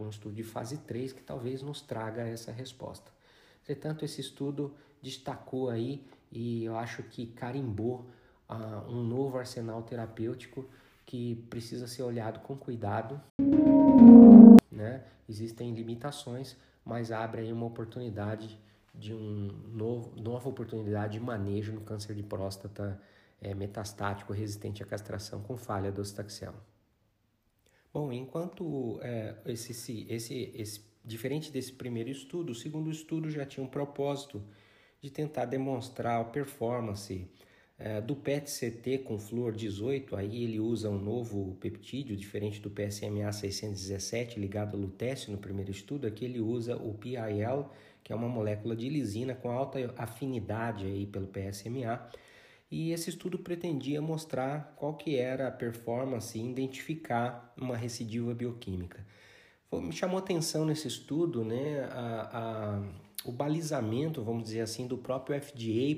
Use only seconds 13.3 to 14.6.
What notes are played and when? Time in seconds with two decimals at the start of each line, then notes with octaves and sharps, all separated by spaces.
13.39 C#4
13.52 D#4
13.66 C#4
13.79 C#4
13.88 C4
13.98 A#3
14.07 C4
14.22 G#3
14.31 A#3